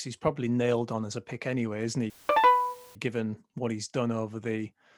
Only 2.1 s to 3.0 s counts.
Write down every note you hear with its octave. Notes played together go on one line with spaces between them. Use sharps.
D5
A5
B4